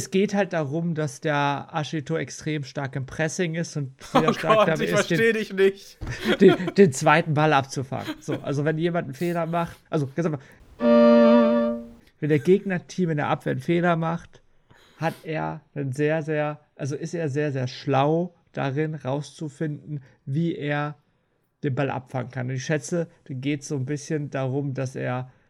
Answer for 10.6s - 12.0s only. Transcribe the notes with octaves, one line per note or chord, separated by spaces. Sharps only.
A#3 D5